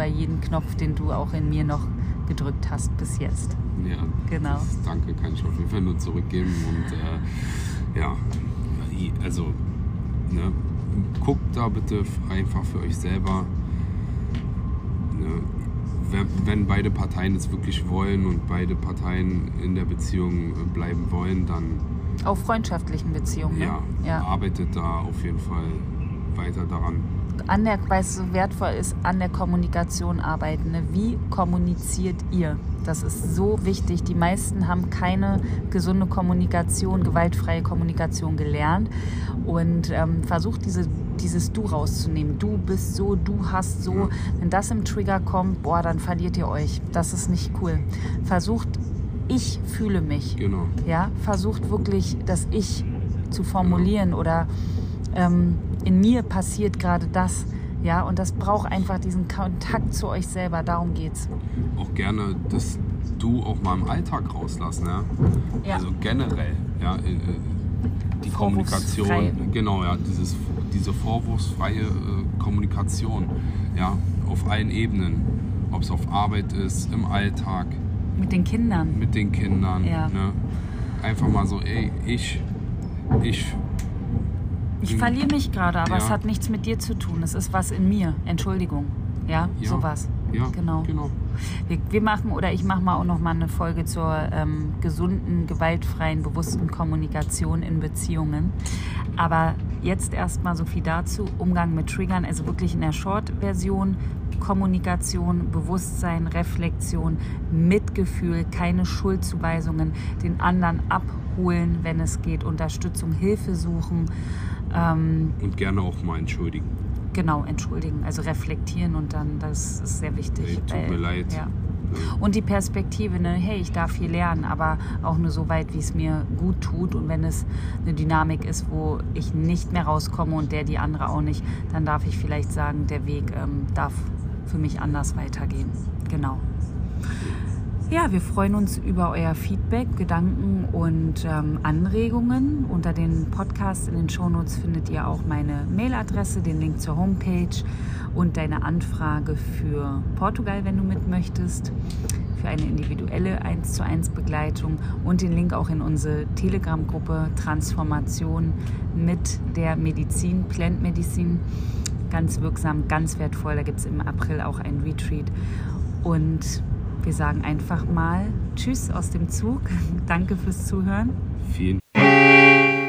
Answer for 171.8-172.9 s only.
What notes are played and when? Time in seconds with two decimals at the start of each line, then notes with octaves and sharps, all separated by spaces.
171.95 C#3 G4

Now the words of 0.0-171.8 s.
jeden Knopf, den du auch in mir noch gedrückt hast bis jetzt. Ja, Genau. Das, danke, kann ich auf jeden Fall nur zurückgeben. Und äh, ja, also ne, guckt da bitte einfach für euch selber. Ne, wenn, wenn beide Parteien es wirklich wollen und beide Parteien in der Beziehung äh, bleiben wollen, dann Auch freundschaftlichen Beziehungen. Ne? ja, ja. arbeitet da auf jeden Fall weiter daran. An der, weil es so wertvoll ist, an der Kommunikation arbeiten. Ne? Wie kommuniziert ihr? Das ist so wichtig. Die meisten haben keine gesunde Kommunikation, gewaltfreie Kommunikation gelernt und ähm, versucht diese, dieses Du rauszunehmen. Du bist so, du hast so. Wenn das im Trigger kommt, boah, dann verliert ihr euch. Das ist nicht cool. Versucht, ich fühle mich. Genau. Ja, versucht wirklich das Ich zu formulieren oder ähm, in mir passiert gerade das. Ja, und das braucht einfach diesen Kontakt zu euch selber. Darum geht's. auch gerne das Du auch mal im Alltag rauslassen, ja? Ja. Also generell, Ja, äh, die Kommunikation, genau, ja, dieses, diese vorwurfsfreie äh, Kommunikation, ja, auf allen Ebenen, ob es auf Arbeit ist, im Alltag. Mit den Kindern. Mit den Kindern. Ja. Ne? Einfach mal so, ey, ich, ich. Ich verliere mich gerade, aber Ja. es hat nichts mit dir zu tun. Es ist was in mir. Entschuldigung. Ja, Ja. sowas. Ja, Genau. genau. Wir, wir machen oder ich mache mal auch noch mal eine Folge zur ähm, gesunden, gewaltfreien, bewussten Kommunikation in Beziehungen. Aber jetzt erstmal so viel dazu. Umgang mit Triggern, also wirklich in der Short-Version. Kommunikation, Bewusstsein, Reflexion, Mitgefühl, keine Schuldzuweisungen, den anderen abholen, wenn es geht, Unterstützung, Hilfe suchen. Ähm, Und gerne auch mal entschuldigen. genau, entschuldigen, also reflektieren und dann, das ist sehr wichtig. Ey, tut mir leid. Ja. Und die Perspektive, ne, hey, ich darf viel lernen, aber auch nur so weit, wie es mir gut tut. Und wenn es eine Dynamik ist, wo ich nicht mehr rauskomme und der die andere auch nicht, dann darf ich vielleicht sagen, der Weg ähm, darf für mich anders weitergehen. Genau. Ja, wir freuen uns über euer Feedback, Gedanken und ähm, Anregungen. Unter den Podcasts in den Shownotes findet ihr auch meine Mailadresse, den Link zur Homepage und deine Anfrage für Portugal, wenn du mit möchtest, für eine individuelle 1 zu 1 Begleitung und den Link auch in unsere Telegram-Gruppe Transformation mit der Medizin, Plant Medicine. Ganz wirksam, ganz wertvoll. Da gibt es im April auch ein Retreat. Und wir sagen einfach mal Tschüss aus dem Zug. Danke fürs Zuhören Vielen,